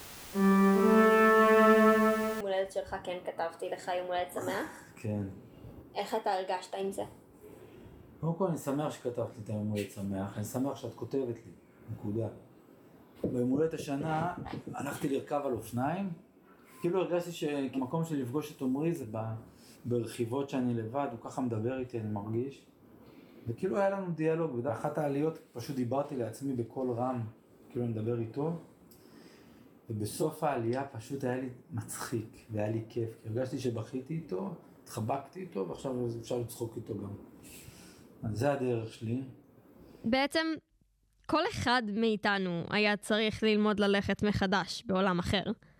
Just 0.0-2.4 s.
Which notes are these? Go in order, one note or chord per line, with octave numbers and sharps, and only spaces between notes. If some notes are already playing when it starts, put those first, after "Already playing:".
G3
A3